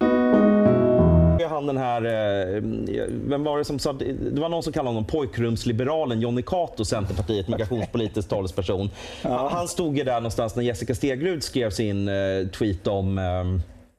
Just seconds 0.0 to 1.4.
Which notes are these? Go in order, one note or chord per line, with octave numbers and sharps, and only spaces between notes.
B3 D#4 F#4
G#3 D#4
B2 E4
E2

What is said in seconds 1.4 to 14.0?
ju han den här, eh, vem var det som sa, det var någon som kallade honom pojkrumsliberalen Jonny Cato, Centerpartiet, migrationspolitisk talesperson. Han stod ju där någonstans när Jessica Stegrud skrev sin eh, tweet om eh,